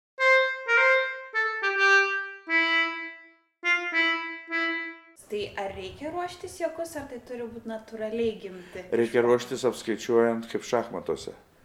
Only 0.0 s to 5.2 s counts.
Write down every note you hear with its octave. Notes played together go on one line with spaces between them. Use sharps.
C5
A#4
C5
A4
G4
G4
E4
F4
E4
E4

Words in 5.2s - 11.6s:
Tai ar reikia ruoštis jokus, ar tai turi būti natūraliai gimti? Reikia ruoštis apskaičiuojant kaip šachmatuose.